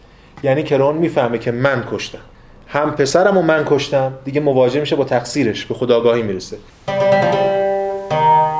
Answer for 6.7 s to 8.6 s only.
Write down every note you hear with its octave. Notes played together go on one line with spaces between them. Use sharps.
G3
G3
G3
F3
G3
D#3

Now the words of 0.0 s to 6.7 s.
یعنی کرون می‌فهمه که من کشتم. هم پسرم و من کشتم. دیگه مواجه میشه با تقصیرش به خداگاهی می‌رسه.